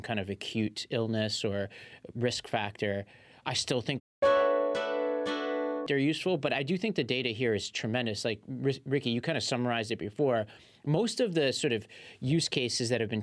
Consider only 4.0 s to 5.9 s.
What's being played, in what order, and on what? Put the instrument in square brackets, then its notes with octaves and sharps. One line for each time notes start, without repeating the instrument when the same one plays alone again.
[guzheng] A3 D4 F#4 B4 E5 [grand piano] C#5
[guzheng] A3 D4 F#4 B4 E5
A3 D4 F#4 B4 E5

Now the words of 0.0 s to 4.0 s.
kind of acute illness or risk factor. I still think